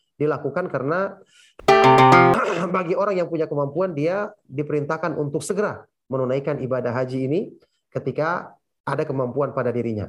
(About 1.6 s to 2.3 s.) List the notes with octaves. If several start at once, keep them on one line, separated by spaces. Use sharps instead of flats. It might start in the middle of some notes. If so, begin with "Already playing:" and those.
A3 G4
C3
C3
F3